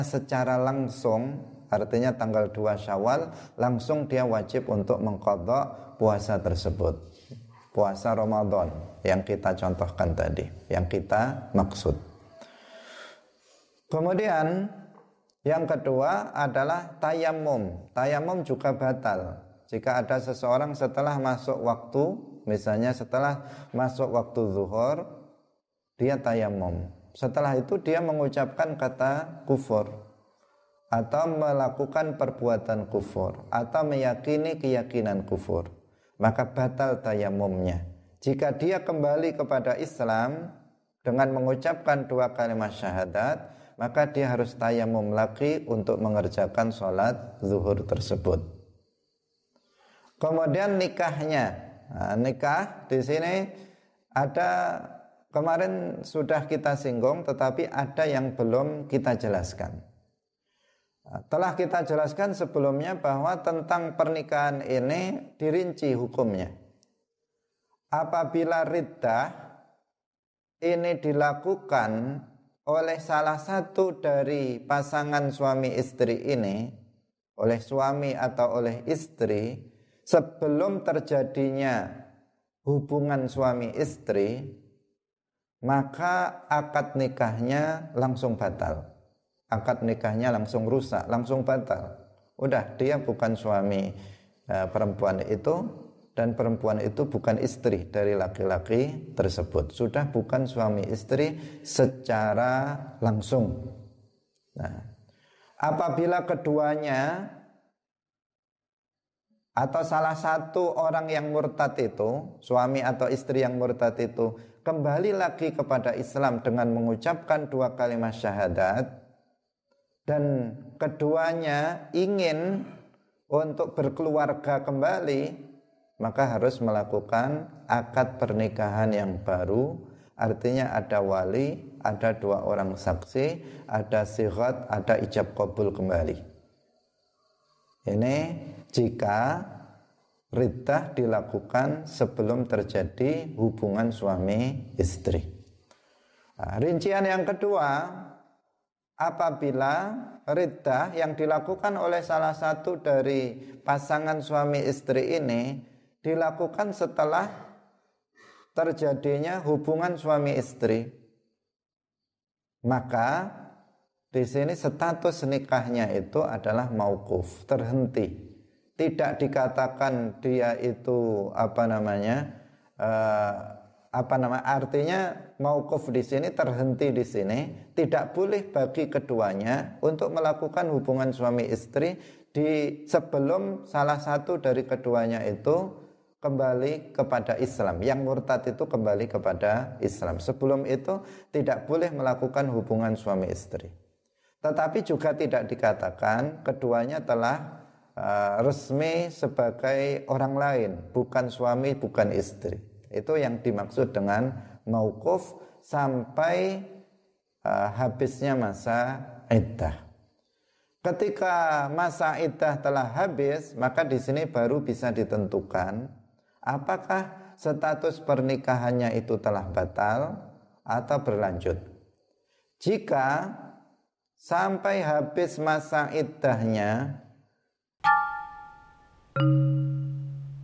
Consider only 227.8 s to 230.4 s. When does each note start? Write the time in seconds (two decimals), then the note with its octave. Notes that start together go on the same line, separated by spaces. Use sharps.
227.84 G#5 A5 D6 F6 A6
229.16 C#3 D#4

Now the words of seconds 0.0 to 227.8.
secara langsung artinya tanggal 2 syawal langsung dia wajib untuk mengkodok puasa tersebut. Puasa Ramadan yang kita contohkan tadi yang kita maksud. Kemudian yang kedua adalah tayamum. Tayamum juga batal. Jika ada seseorang setelah masuk waktu Misalnya setelah masuk waktu zuhur dia tayamum. Setelah itu dia mengucapkan kata kufur atau melakukan perbuatan kufur atau meyakini keyakinan kufur. Maka batal tayamumnya. Jika dia kembali kepada Islam dengan mengucapkan dua kalimat syahadat, maka dia harus tayamum lagi untuk mengerjakan sholat zuhur tersebut. Kemudian nikahnya Nah, nikah di sini ada kemarin sudah kita singgung tetapi ada yang belum kita jelaskan. Nah, telah kita jelaskan sebelumnya bahwa tentang pernikahan ini dirinci hukumnya. Apabila riddah ini dilakukan oleh salah satu dari pasangan suami istri ini, oleh suami atau oleh istri, sebelum terjadinya hubungan suami istri maka akad nikahnya langsung batal. Akad nikahnya langsung rusak langsung batal. Udah dia bukan suami e, perempuan itu dan perempuan itu bukan istri dari laki-laki tersebut. Sudah bukan suami istri secara langsung. Nah apabila keduanya atau salah satu orang yang murtad itu, suami atau istri yang murtad itu kembali lagi kepada Islam dengan mengucapkan dua kalimat syahadat dan keduanya ingin untuk berkeluarga kembali, maka harus melakukan akad pernikahan yang baru. Artinya ada wali, ada dua orang saksi, ada sihat, ada ijab kabul kembali. Ini jika riddah dilakukan sebelum terjadi hubungan suami istri. Nah, rincian yang kedua, apabila riddah yang dilakukan oleh salah satu dari pasangan suami istri ini dilakukan setelah terjadinya hubungan suami istri, maka di sini status nikahnya itu adalah maukuf, terhenti tidak dikatakan dia itu apa namanya uh, apa nama artinya maukuf di sini terhenti di sini. Tidak boleh bagi keduanya untuk melakukan hubungan suami istri di sebelum salah satu dari keduanya itu kembali kepada Islam. Yang murtad itu kembali kepada Islam. Sebelum itu tidak boleh melakukan hubungan suami istri. Tetapi juga tidak dikatakan keduanya telah uh, resmi sebagai orang lain bukan suami bukan istri itu yang dimaksud dengan maukuf sampai uh, habisnya masa iddah. Ketika masa iddah telah habis, maka di sini baru bisa ditentukan apakah status pernikahannya itu telah batal atau berlanjut. Jika sampai habis masa iddahnya